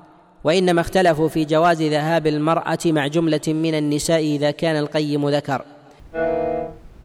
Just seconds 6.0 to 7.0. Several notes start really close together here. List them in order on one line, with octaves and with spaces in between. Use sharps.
E3 A#3 D#3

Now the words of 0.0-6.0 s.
وإنما اختلفوا في جواز ذهاب المرأة مع جملة من النساء إذا كان القيم ذكر.